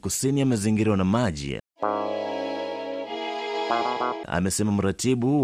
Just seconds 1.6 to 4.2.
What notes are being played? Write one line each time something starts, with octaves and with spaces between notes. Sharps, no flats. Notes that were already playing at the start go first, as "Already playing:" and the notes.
G#2 C#4 E4 A#4 E5 G#5
A#3 E4 G#4
A#2
B2
B2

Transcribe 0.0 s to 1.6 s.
Kusini yamezingirwa na maji,